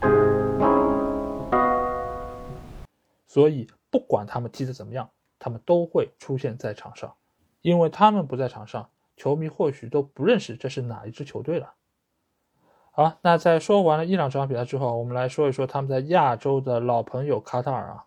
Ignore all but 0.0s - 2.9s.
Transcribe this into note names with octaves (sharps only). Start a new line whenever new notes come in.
G#2 C3 G#4 C5 G#5
G#3 C4 C#4 D#4 E4
B3 F#4 D#5 F5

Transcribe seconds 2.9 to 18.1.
所以，不管他们踢得怎么样，他们都会出现在场上，因为他们不在场上，球迷或许都不认识这是哪一支球队了。好，那在说完了伊朗这场比赛之后，我们来说一说他们在亚洲的老朋友卡塔尔啊。